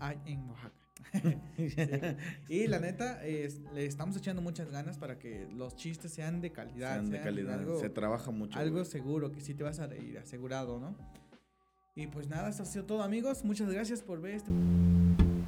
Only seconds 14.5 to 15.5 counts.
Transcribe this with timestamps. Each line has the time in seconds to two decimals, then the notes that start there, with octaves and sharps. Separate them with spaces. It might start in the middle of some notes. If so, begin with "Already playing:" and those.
Already playing: F2
15.19 F2